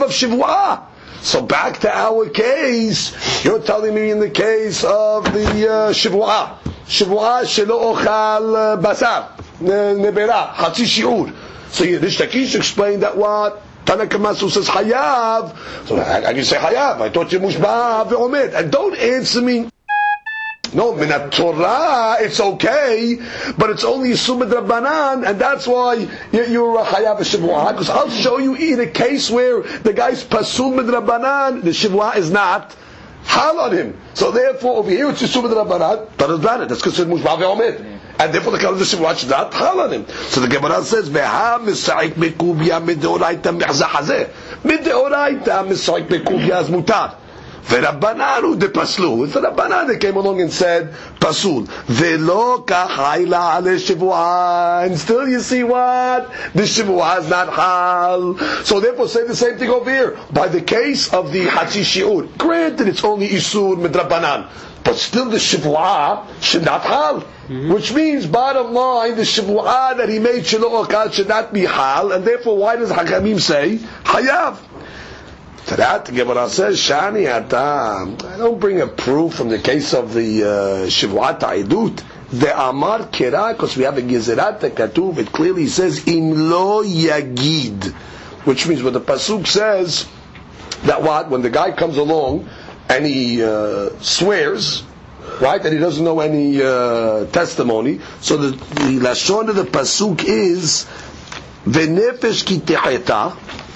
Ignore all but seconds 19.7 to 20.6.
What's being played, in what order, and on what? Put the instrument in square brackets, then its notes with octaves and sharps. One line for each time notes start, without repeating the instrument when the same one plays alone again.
[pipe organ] G#5
A5